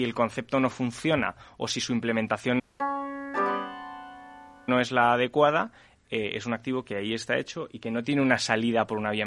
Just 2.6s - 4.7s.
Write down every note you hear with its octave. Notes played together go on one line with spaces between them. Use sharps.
C#4
G3 B3 G4 A5
F#5 C6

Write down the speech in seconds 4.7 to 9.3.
no es la adecuada, eh, es un activo que ahí está hecho y que no tiene una salida por una vía